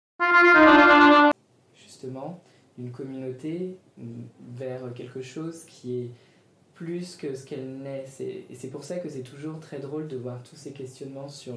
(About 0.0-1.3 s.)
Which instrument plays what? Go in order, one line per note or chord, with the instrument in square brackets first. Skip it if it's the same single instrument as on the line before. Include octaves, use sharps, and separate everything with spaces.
[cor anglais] F4
F4
F4
D#4
D4
F4
D4
D4
D4